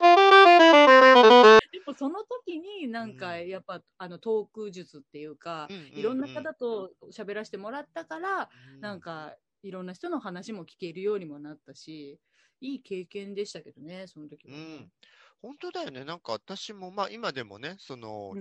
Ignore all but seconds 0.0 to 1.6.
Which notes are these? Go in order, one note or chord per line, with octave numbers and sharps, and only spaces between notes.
F4
G4
G4
F4
E4
D4
C4
C4
B3
A3
B3
A3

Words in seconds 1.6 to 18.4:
でもその時になんか、うんやっぱ、あの、トーク術っていうか、いろんな方と喋らせてもらったから、なん、か、いろんな人の話も聞けるようにもなったし、いい経験でしたけどね、その時は。ね、うん。本当だよね。なんか私も、まあ今でもね、そのう、ん。